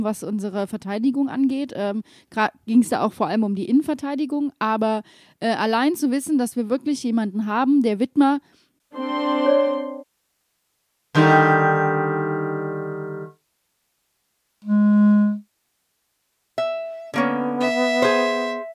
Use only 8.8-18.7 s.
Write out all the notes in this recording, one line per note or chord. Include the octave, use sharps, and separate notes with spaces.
C4 D4 C6
C#5 D5
D3 D#3 G3
G#3
E5
D3 A#3 B3 C#4
E5
G#4 C5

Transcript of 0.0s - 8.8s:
was unsere Verteidigung angeht. Ähm, Ging es da auch vor allem um die Innenverteidigung. Aber äh, allein zu wissen, dass wir wirklich jemanden haben, der Wittmer